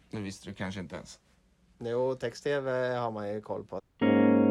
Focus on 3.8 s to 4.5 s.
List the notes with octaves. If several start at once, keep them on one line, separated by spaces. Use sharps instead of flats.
G#2 A#3 C#4